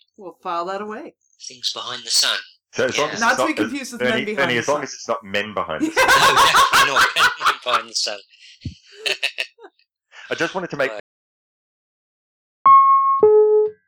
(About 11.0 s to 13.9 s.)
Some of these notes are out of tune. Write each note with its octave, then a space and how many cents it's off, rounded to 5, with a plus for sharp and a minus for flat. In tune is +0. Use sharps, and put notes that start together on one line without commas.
C#6 -35
G#4 +45